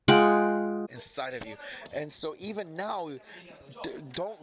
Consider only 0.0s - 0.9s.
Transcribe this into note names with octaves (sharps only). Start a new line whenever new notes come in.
G#3 F4 F#5 G5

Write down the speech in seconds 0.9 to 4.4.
inside of you. And so even now, d- don't